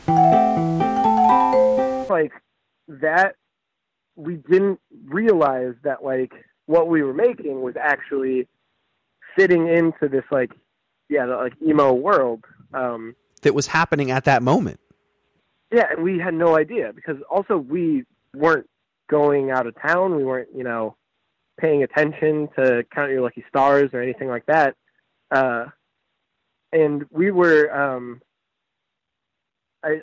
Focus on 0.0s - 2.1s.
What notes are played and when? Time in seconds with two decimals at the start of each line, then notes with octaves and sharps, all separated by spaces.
0.08 E3 G5
0.17 F#5
0.24 E5
0.32 A3 C4 G4 F#5
0.57 E3
0.80 A3 C4 G4
0.96 G5
1.04 A3 A5
1.17 F#5
1.24 A5
1.29 C4 G4 B5
1.40 A5
1.53 A3 C5
1.77 C4 G4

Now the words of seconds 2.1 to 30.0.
like that we didn't realize that like what we were making was actually fitting into this like yeah the, like emo world. Um, that was happening at that moment yeah, and we had no idea because also we weren't going out of town. We weren't, you know, paying attention to Count Your Lucky Stars or anything like that. Uh, and we were, um, I,